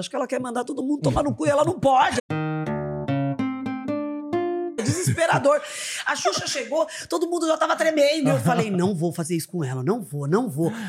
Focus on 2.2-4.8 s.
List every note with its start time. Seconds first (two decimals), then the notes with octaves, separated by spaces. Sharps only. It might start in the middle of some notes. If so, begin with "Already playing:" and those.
2.30 D#3
2.66 D2
3.08 C#3
3.39 C4
3.66 C4
3.88 D4
4.33 F4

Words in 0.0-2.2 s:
Acho que ela quer mandar todo mundo tomar no cu e ela não pode.